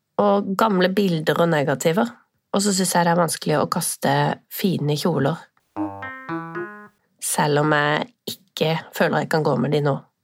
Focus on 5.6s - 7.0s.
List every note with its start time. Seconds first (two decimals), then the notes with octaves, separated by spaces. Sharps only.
5.76 G2 D#4
6.02 C4
6.29 E3 E4
6.55 G#3 F4